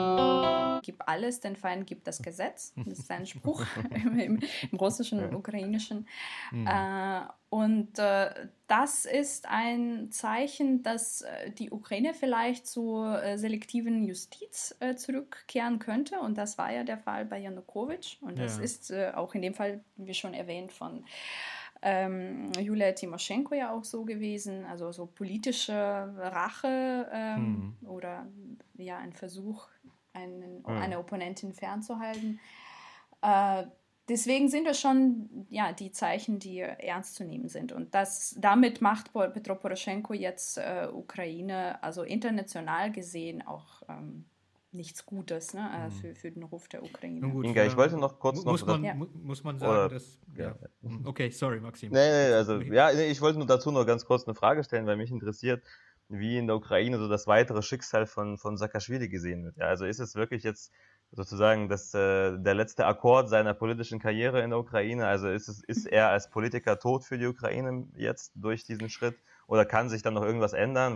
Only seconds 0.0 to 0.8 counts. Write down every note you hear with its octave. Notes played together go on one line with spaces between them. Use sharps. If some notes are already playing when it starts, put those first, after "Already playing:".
Already playing: F#3
C4
E4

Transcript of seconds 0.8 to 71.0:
gibt alles, den Feinden gibt das Gesetz. Das ist ein Spruch im, im, im, russischen und ukrainischen. Mhm. Äh, und äh, das ist ein Zeichen, dass äh, die Ukraine vielleicht zur äh, selektiven Justiz äh, zurückkehren könnte. Und das war ja der Fall bei Janukowitsch. Und das ja. ist auch in dem Fall, wie schon erwähnt, von ähm, Julia Timoschenko ja auch so gewesen, also so politische Rache ähm, hm. oder ja ein Versuch, einen, hm. eine Opponentin fernzuhalten. Äh, deswegen sind das schon ja, die Zeichen, die ernst zu nehmen sind. Und das, damit macht Petro Poroschenko jetzt äh, Ukraine, also international gesehen, auch ähm, nichts Gutes ne, äh, mhm. für, für den Ruf der Ukraine. Gut, Inga, ich wollte noch kurz muss noch... Man, ja. Muss man sagen, oder, dass... Ja. Okay, sorry, Maxim. Nee, nee, also, ja, nee, ich wollte nur dazu noch ganz kurz eine Frage stellen, weil mich interessiert, wie in der Ukraine so das weitere Schicksal von, von Saakashvili gesehen wird. Ja, also ist es wirklich jetzt sozusagen das, äh, der letzte Akkord seiner politischen Karriere in der Ukraine? Also ist, es, ist er als Politiker tot für die Ukraine jetzt durch diesen Schritt? Oder kann sich dann noch irgendwas ändern?